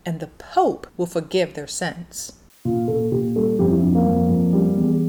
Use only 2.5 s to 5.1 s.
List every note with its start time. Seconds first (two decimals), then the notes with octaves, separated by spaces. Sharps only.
2.65 A#2 F4
2.88 A#2 A4
3.12 A#2 G4
3.36 G3 A4
3.59 F2 G4
3.71 E4
3.82 F2 D4
3.95 A#3
4.07 F2
4.29 F2
4.53 G3
4.77 E2